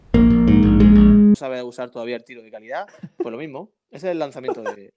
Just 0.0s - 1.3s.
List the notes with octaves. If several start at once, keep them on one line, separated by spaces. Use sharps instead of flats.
A#1 A#3
A#1
G#2
A#1
A#1 G#3
A#1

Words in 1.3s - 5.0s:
sabes usar todavía el tiro de calidad, pues lo mismo. Ese es el lanzamiento de.